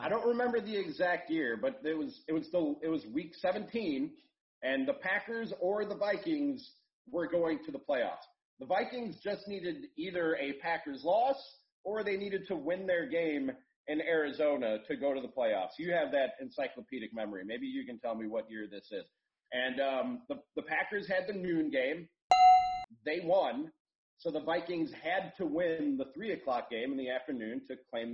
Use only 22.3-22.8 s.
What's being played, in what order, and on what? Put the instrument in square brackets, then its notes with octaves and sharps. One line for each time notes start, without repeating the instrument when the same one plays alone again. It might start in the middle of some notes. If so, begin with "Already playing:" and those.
[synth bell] F#5